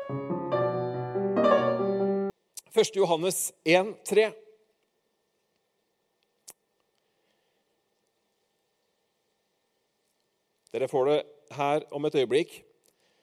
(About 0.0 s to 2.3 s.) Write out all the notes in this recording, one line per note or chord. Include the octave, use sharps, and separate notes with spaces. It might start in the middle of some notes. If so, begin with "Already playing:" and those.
Already playing: C#5
C#3
F3
B2 D5
B2
B2
G3
A#3 D#5
D5
C#5
B2 D5
G3
G3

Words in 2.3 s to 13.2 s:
1. Johannes 1, 3. Dere får det her om et øyeblikk.